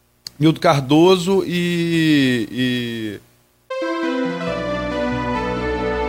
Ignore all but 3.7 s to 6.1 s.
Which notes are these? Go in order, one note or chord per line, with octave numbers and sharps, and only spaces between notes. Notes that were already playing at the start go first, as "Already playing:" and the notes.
Already playing: C5
E4
C4 B4
F3
E5
B1 D5
D4
B3 B4
B2
B1 A4
D4
B3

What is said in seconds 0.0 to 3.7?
Cardoso e, e,